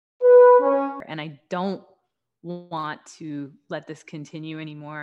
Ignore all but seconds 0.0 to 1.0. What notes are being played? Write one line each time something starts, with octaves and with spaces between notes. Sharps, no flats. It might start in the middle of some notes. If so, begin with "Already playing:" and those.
B4
C#4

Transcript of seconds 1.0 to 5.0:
And I don't want to let this continue anymore.